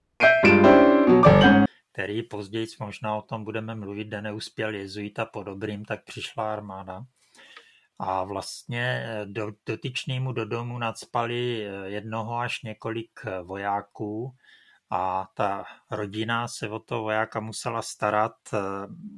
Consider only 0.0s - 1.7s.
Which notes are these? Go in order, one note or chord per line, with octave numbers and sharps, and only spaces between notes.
E5 G6 C7 D7 D#7
G2 G#3 F4 D7 E7
C#4 D4 E4 G4 C5
B2 F#3
G1 D5 D6
G#2 C#4 F#5 G6 F#7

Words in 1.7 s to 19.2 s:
který později možná o tom budeme mluvit, kde neuspěl jezuita po dobrým, tak přišla armáda. A vlastně eh, do, dotyčnému do domu nadspali jednoho až několik vojáků, a ta rodina se o to vojáka musela starat, eh,